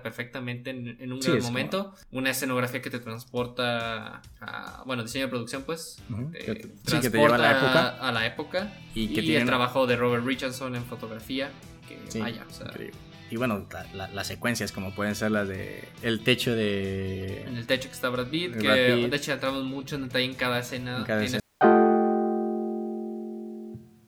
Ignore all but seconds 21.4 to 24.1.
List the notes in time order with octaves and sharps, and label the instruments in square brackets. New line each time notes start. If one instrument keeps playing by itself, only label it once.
[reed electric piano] A3 F4 G4 D#5 F#5 G5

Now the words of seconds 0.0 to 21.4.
perfectamente en, en un Sí, gran como- momento. Una escenografía que te transporta a, bueno, diseño de producción, pues. Ujú, te que te- sí, que te lleva a la transporta época. a la época. Y Y, que tiene el trabajo de Robert Richardson en fotografía. Que Sí, vaya, o sea, increíble. Y bueno, la- la- las secuencias como pueden ser las de el techo en de... el techo que está Brad Pitt, que Brad Pitt. de hecho entramos mucho en detalle en cada escena En cada en escena.